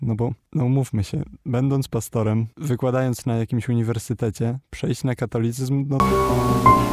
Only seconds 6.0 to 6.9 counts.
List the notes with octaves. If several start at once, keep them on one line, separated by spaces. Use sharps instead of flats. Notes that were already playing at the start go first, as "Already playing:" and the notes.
Already playing: C2 C#6
G3
B2
C2
A#1 C6